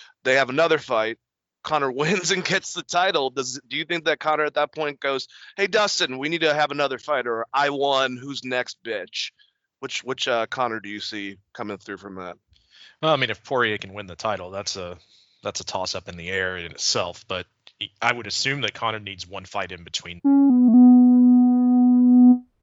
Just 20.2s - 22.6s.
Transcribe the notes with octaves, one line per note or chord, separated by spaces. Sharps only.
C#4
B3
A3
B3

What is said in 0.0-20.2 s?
They have another fight. Conor wins and gets the title. Does do you think that Conor at that point goes, "Hey Dustin, we need to have another fight," or "I won. Who's next, bitch"? Which which uh, Conor do you see coming through from that? Well, I mean, if Poirier can win the title, that's a that's a toss up in the air in itself. But I would assume that Conor needs one fight in between